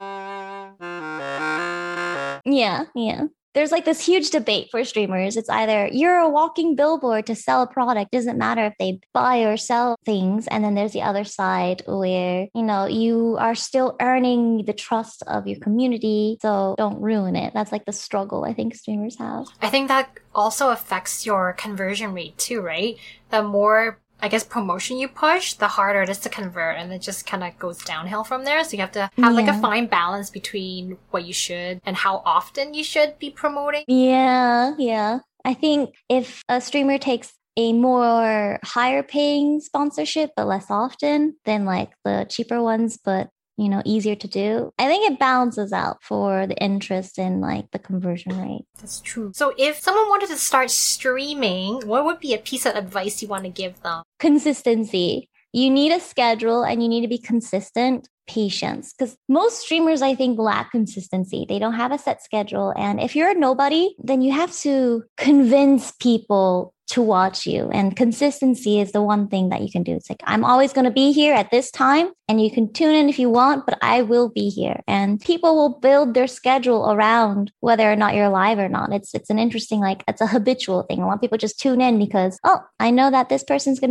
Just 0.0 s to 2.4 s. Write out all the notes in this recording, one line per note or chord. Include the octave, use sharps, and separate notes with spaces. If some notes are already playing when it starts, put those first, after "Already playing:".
Already playing: G3
F3
D#3
C#3
D#3
F3
F3
C#3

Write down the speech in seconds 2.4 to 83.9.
Yeah. Yeah. There's like this huge debate for streamers. It's either you're a walking billboard to sell a product, doesn't matter if they buy or sell things. And then there's the other side where, you know, you are still earning the trust of your community. So don't ruin it. That's like the struggle I think streamers have. I think that also affects your conversion rate too, right? The more I guess promotion you push, the harder it is to convert and it just kind of goes downhill from there. So you have to have yeah. like a fine balance between what you should and how often you should be promoting. Yeah, yeah. I think if a streamer takes a more higher paying sponsorship but less often than like the cheaper ones but you know, easier to do. I think it balances out for the interest in like the conversion rate. That's true. So if someone wanted to start streaming, what would be a piece of advice you want to give them? Consistency. You need a schedule and you need to be consistent patience because most streamers i think lack consistency they don't have a set schedule and if you're a nobody then you have to convince people to watch you. And consistency is the one thing that you can do. It's like, I'm always going to be here at this time and you can tune in if you want, but I will be here. And people will build their schedule around whether or not you're live or not. It's, it's an interesting, like, it's a habitual thing. A lot of people just tune in because, oh, I know that this person's going